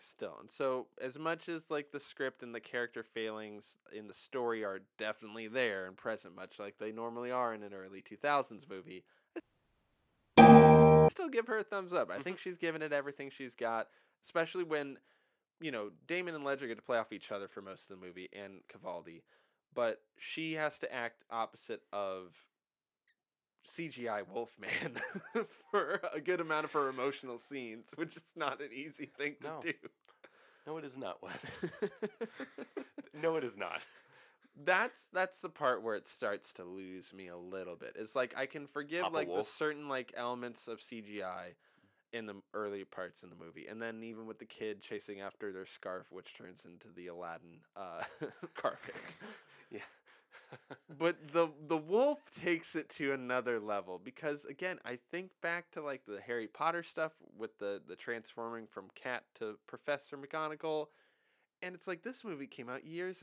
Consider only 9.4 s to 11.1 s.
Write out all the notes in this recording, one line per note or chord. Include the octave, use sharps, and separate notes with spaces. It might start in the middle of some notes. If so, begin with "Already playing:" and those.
D#2 G5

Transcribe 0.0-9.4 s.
still. And so as much as like the script and the character failings in the story are definitely there and present much like they normally are in an early 2000s movie, I